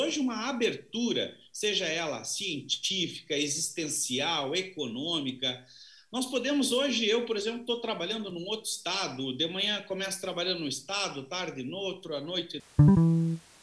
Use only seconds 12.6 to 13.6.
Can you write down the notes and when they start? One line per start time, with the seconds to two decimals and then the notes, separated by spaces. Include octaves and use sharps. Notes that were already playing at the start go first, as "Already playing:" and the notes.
12.79 D3
12.88 G3
12.97 E3